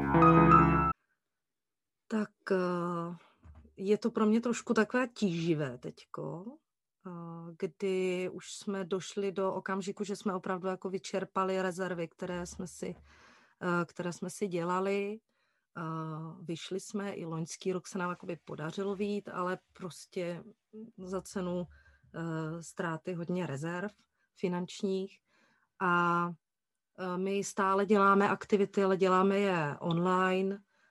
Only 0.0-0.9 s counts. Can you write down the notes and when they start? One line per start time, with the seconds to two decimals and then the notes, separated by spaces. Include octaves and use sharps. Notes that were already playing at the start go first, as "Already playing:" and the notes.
Already playing: C#2
0.14 E3
0.22 D#6
0.37 C#2
0.51 E6
0.58 C#2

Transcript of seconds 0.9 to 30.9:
Tak je to pro mě trošku takové tíživé teďko, kdy už jsme došli do okamžiku, že jsme opravdu jako vyčerpali rezervy, které jsme si, které jsme si dělali. Vyšli jsme, i loňský rok se nám jakoby podařilo vít, ale prostě za cenu ztráty hodně rezerv finančních. A my stále děláme aktivity, ale děláme je online,